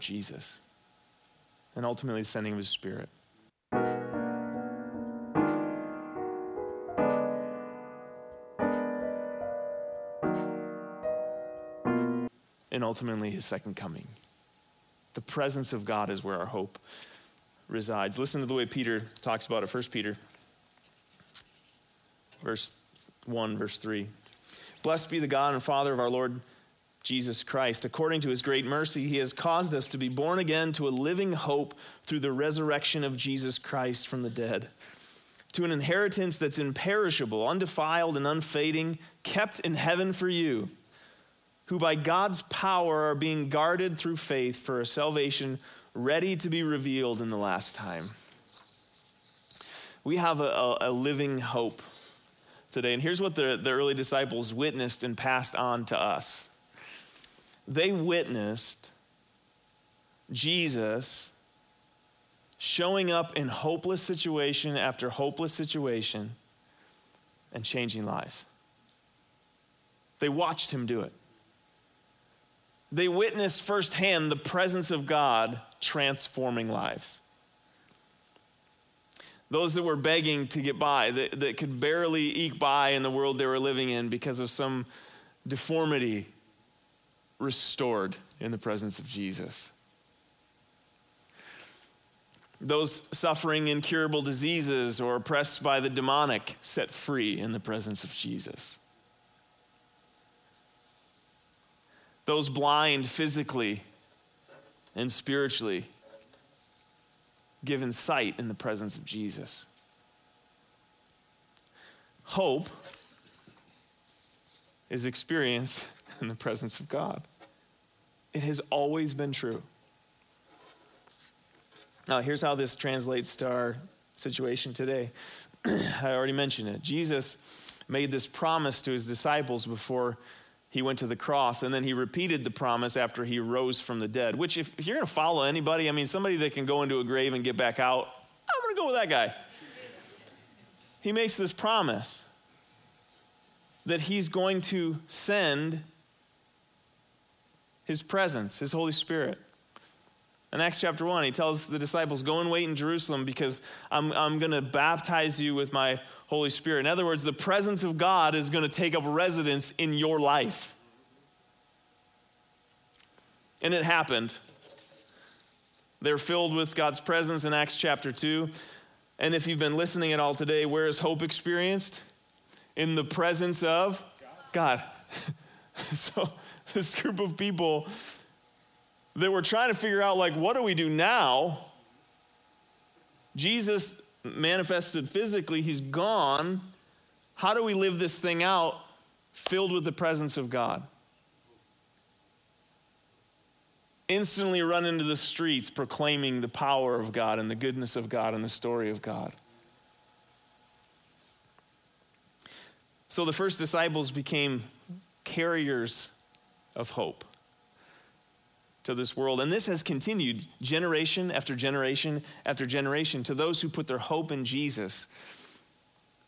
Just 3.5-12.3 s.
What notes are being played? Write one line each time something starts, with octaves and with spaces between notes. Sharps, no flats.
B2 G#3 B3 D#4 F#4 A#4
A#3 D4
B3
A#3 D4
D#3 G#3 B3 D4 D#4 F4
F#4 A#4
G#4 B4
F5
D3 G#3 B3 D4 B4 D#5
G#3 B3 D4 A#4 D5
B4 D#5
D5 F5
D#3 F#3 A#3
B4 D#5
B2 A#3 F4